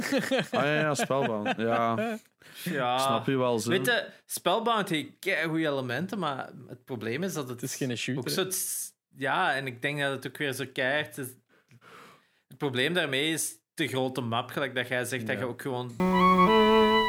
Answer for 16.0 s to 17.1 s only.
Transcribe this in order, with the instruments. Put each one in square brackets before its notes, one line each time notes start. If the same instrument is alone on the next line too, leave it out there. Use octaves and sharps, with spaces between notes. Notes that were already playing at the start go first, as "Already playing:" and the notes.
Already playing: [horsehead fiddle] F#3
[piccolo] B5
C#6
C#6
[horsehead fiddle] A3 [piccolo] B5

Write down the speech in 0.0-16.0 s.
ah ja, ja, spelbaan. Ja, Ja. snap je wel zo. Weet je, Spellbound heeft goede elementen, maar het probleem is dat het... Het is geen shooter. Ook zo het- ja, en ik denk dat het ook weer zo keihard is. Het probleem daarmee is de grote map, gelijk dat jij zegt, dat je ook gewoon